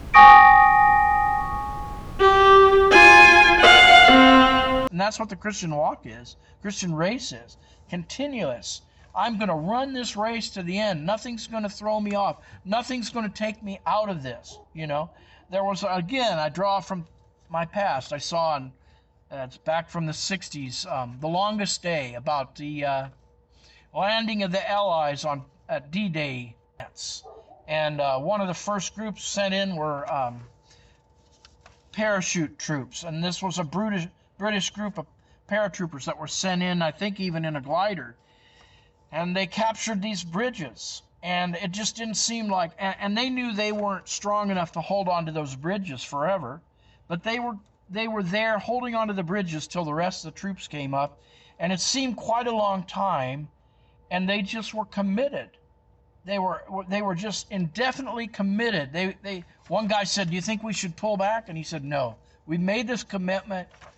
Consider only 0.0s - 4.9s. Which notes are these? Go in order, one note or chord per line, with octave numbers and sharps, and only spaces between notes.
G5 G#5 C#6 D#6 A#6 D7
G4
F4 G#5
F5 F#5
C4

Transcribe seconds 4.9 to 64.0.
And that's what the Christian walk is, Christian race is. Continuous. I'm going to run this race to the end. Nothing's going to throw me off. Nothing's going to take me out of this. You know, there was, again, I draw from my past. I saw, in, uh, it's back from the 60s, um, The Longest Day, about the uh, landing of the Allies on at D Day. And uh, one of the first groups sent in were um, parachute troops. And this was a British, British group of paratroopers that were sent in, I think, even in a glider. And they captured these bridges. And it just didn't seem like, and, they knew they weren't strong enough to hold on to those bridges forever. But they were they were there holding onto the bridges till the rest of the troops came up. And it seemed quite a long time. And they just were committed they were they were just indefinitely committed. They they one guy said, "Do you think we should pull back?" And he said, "No. We made this commitment.